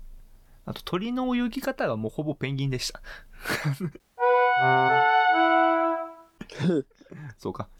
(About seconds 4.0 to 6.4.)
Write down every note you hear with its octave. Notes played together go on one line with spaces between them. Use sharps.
B4 F#5
C3
A4
E4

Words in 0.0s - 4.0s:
あと、鳥の泳ぎ方がもうほぼペンギンでした。